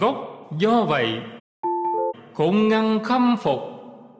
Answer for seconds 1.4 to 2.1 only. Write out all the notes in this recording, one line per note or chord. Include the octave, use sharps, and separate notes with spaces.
F4 A5
A5
A4 C5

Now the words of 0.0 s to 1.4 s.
gốc. Do vậy